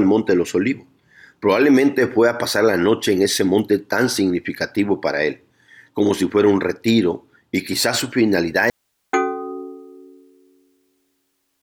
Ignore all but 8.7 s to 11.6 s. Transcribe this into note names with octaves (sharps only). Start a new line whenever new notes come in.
C#4 F#4 A4 D#6